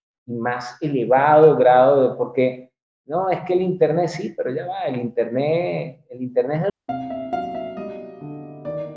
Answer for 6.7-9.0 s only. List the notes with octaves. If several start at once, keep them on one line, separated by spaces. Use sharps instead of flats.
C3 F5
E5
F#3 F5
E5
G3 D#5
D3
D#3 D5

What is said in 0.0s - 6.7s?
y más elevado grado de porque no es que el internet sí, pero ya va, el internet, el internet es de